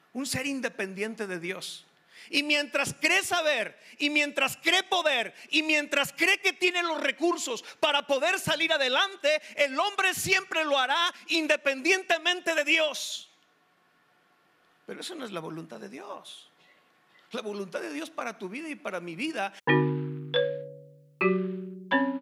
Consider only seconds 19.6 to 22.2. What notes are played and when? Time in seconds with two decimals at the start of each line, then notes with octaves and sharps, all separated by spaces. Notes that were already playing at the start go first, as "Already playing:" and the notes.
19.67 D3 C4 D#4 F#4
20.34 B4 C#5
21.21 F#3 F#4 G4
21.91 C4 C#4 C#5 B5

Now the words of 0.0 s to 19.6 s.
un ser independiente de Dios. Y mientras cree saber, y mientras cree poder, y mientras cree que tiene los recursos para poder salir adelante, el hombre siempre lo hará independientemente de Dios. Pero eso no es la voluntad de Dios. La voluntad de Dios para tu vida y para mi vida